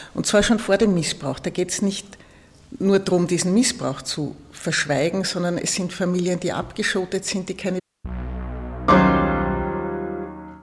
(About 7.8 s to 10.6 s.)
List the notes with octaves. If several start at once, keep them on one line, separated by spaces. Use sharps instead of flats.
B1
D#2 F#3 G3 C#4 F4 C5 C#5 D6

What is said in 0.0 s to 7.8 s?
Und zwar schon vor dem Missbrauch. Da geht es nicht nur darum, diesen Missbrauch zu verschweigen, sondern es sind Familien, die abgeschottet sind, die keine